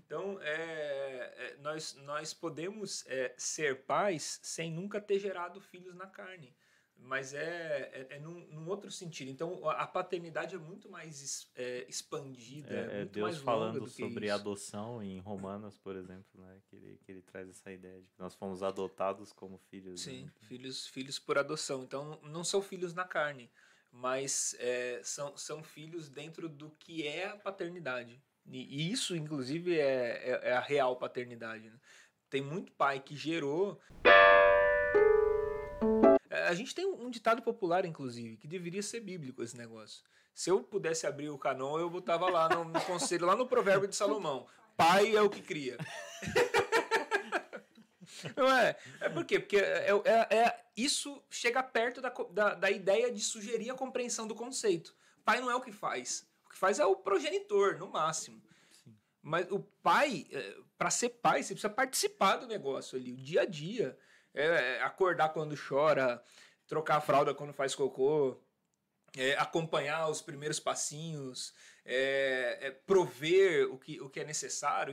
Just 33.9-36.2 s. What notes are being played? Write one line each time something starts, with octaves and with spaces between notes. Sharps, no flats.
B4 D5
G#4 A4
A3
C#4 G4 E5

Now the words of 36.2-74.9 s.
É, a gente tem um ditado popular, inclusive, que deveria ser bíblico esse negócio. Se eu pudesse abrir o canon, eu botava lá no, no conselho, lá no provérbio de Salomão. Pai é o que cria. Não é? É por quê? Porque é, é, é, isso chega perto da, da, da ideia de sugerir a compreensão do conceito pai não é o que faz. O que faz é o progenitor, no máximo. Mas o pai, é, para ser pai, você precisa participar do negócio ali, o dia a dia. É, é, acordar quando chora, trocar a fralda quando faz cocô, é, acompanhar os primeiros passinhos, é, é, prover o que, o que é necessário.